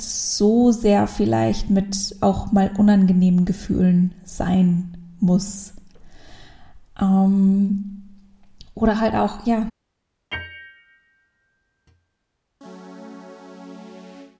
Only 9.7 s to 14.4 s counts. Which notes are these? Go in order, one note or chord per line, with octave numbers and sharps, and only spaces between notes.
G6 A#6 C#7 F7 G7
F#3 A3 C#4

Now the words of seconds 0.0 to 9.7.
so sehr vielleicht mit auch mal unangenehmen Gefühlen sein muss. Ähm, oder halt auch, ja,